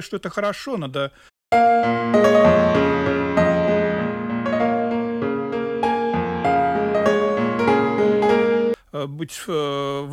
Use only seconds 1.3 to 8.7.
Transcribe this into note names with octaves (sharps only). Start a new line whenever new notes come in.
A#3 F5
A#2
G#3 D#5
C#5
D#5
F2
C#3
C#3
F2 D#5
G#3
A#2
A#2
C#5
D#5
A#3 F5
A#3
C#3
A#3
A#3 G#5
F2
C#3 F5
G#3
D#5
G#3 C#5
A#2
A#4
C#3 G#4
G#3
G#4
A#3 A#4